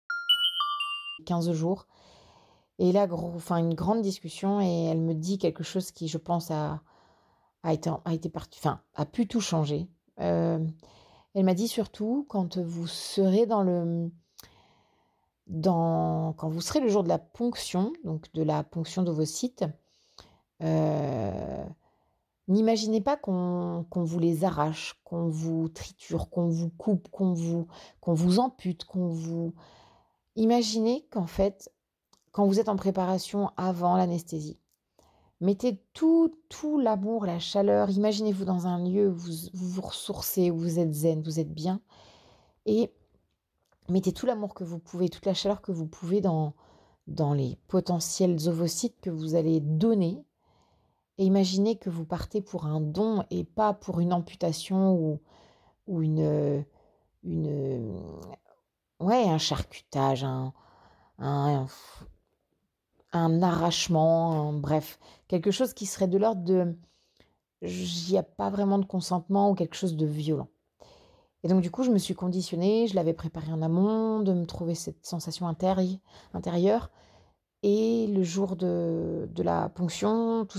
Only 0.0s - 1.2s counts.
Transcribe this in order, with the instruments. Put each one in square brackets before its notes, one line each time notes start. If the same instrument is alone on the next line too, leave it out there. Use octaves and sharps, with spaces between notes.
[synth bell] F6
F#7
G7
D6
F7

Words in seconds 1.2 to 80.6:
15 jours. Et là, enfin, une grande discussion et elle me dit quelque chose qui, je pense, a, a été, a a pu tout changer. Euh, elle m'a dit surtout quand vous serez dans le, dans, quand vous serez le jour de la ponction, donc de la ponction d'ovocytes, euh, n'imaginez pas qu'on vous les arrache, qu'on vous triture, qu'on vous coupe, qu'on vous, vous ampute, qu'on vous... Imaginez qu'en fait, quand vous êtes en préparation avant l'anesthésie. Mettez tout, tout l'amour, la chaleur. Imaginez-vous dans un lieu où vous, vous ressourcez, où vous êtes zen, vous êtes bien. Et mettez tout l'amour que vous pouvez, toute la chaleur que vous pouvez dans, dans les potentiels ovocytes que vous allez donner. Et imaginez que vous partez pour un don et pas pour une amputation ou, ou une, une, ouais, un charcutage, un, un, un arrachement, bref, quelque chose qui serait de l'ordre de il n'y a pas vraiment de consentement ou quelque chose de violent. Et donc du coup, je me suis conditionnée, je l'avais préparé en amont, de me trouver cette sensation intérieure. Et le jour de, la ponction, tout